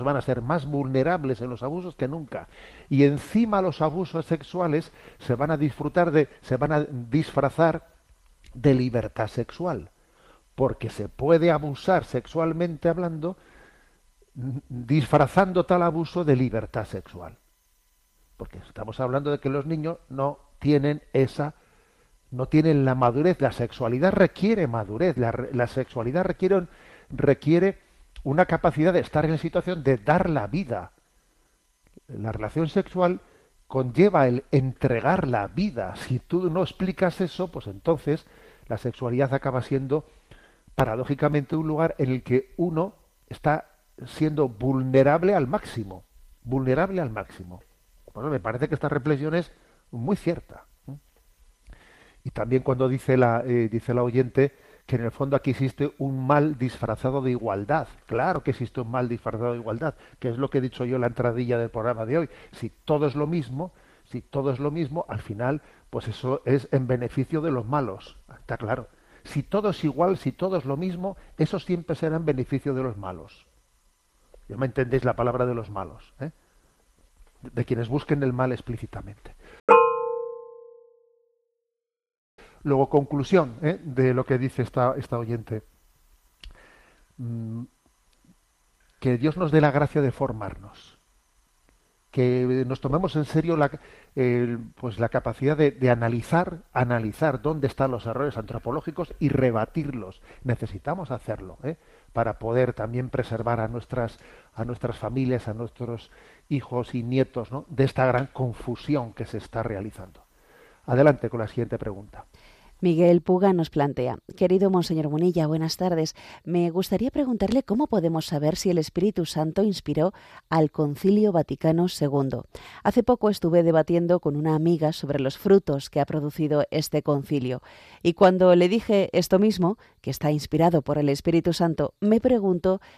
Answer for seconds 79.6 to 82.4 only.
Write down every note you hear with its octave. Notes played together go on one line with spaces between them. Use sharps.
A#4 B4 A5 C6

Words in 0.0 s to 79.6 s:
van a ser más vulnerables en los abusos que nunca. Y encima los abusos sexuales se van a disfrutar de, se van a disfrazar de libertad sexual, porque se puede abusar sexualmente hablando disfrazando tal abuso de libertad sexual. Porque estamos hablando de que los niños no tienen esa, no tienen la madurez. La sexualidad requiere madurez, la, la sexualidad requiere, requiere una capacidad de estar en situación de dar la vida. La relación sexual conlleva el entregar la vida. Si tú no explicas eso, pues entonces la sexualidad acaba siendo paradójicamente un lugar en el que uno está siendo vulnerable al máximo, vulnerable al máximo. Bueno, me parece que esta reflexión es muy cierta. Y también cuando dice la, eh, dice la oyente que en el fondo aquí existe un mal disfrazado de igualdad. Claro que existe un mal disfrazado de igualdad, que es lo que he dicho yo en la entradilla del programa de hoy. Si todo es lo mismo, si todo es lo mismo, al final, pues eso es en beneficio de los malos. Está claro. Si todo es igual, si todo es lo mismo, eso siempre será en beneficio de los malos. Ya me entendéis la palabra de los malos, ¿eh? de quienes busquen el mal explícitamente.